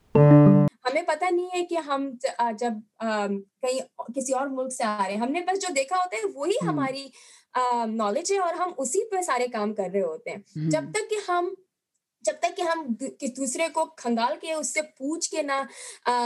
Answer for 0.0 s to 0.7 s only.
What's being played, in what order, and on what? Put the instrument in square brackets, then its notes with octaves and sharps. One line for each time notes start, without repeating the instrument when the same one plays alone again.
[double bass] D3 [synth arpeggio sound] A4
[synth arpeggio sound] D4
G3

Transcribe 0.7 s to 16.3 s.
ہمیں پتہ نہیں ہے کہ ہم جب کہیں کسی اور ملک سے آ رہے ہیں ہم نے بس جو دیکھا ہوتا ہے وہی ہماری نالج ہے اور ہم اسی پہ سارے کام کر رہے ہوتے ہیں۔ جب تک کہ ہم جب تک کہ ہم دوسرے کو کھنگال کے اس سے پوچھ کے نہ